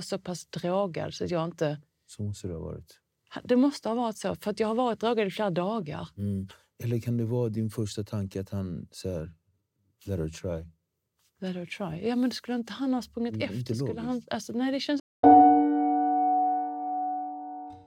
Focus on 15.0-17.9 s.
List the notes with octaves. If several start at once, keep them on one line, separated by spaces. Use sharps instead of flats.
D4 A#4 F#5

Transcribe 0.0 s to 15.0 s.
så pass drogad så att jag inte... Så måste det ha varit. Det måste ha varit så, för att jag har varit drogad i flera dagar. Mm. Eller kan det vara din första tanke att han säger let her try? Let her try. Ja, men skulle inte han ha sprungit Mm, inte efter? Skulle han, alltså, nej, det känns